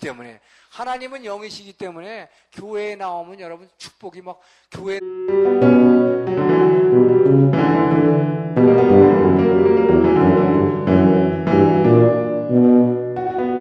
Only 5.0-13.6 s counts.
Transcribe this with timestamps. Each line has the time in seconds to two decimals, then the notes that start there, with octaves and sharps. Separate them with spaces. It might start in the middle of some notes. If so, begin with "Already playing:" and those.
Already playing: F#3
5.28 G3
5.45 B3
5.62 B2 C#4
6.27 F#3
6.37 D3
6.49 E3
6.60 F#3
6.92 B2 G3
7.08 G3
7.26 C#3
7.53 E3
7.59 D3
7.75 E3
7.91 D3 E3
8.56 B2 G3
8.68 A#3
8.78 B3
8.89 G2 G3
9.00 D3
9.12 E3
9.22 F#2 F#3
9.39 A#3
9.55 G3
9.65 A#3
9.77 A#3
9.89 E2 F#3
10.04 E3
10.16 F#2 D3
10.37 D3
10.54 G2
10.87 F#2 E3
11.47 E3
11.52 G2 F#3
11.84 A#2 D4
12.51 B2
13.16 F#4
13.27 F#4
13.38 B3